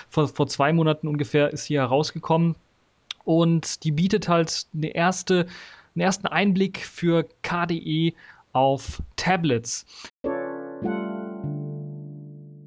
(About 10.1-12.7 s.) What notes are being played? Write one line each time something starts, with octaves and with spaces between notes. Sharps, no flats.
C#4 F4 A4 B4 C#5 D5
G3 A3 F4 A4 F#5
D3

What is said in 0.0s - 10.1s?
Vor, vor zwei Monaten ungefähr ist sie herausgekommen. Und die bietet halt eine erste, einen ersten Einblick für KDE auf Tablets.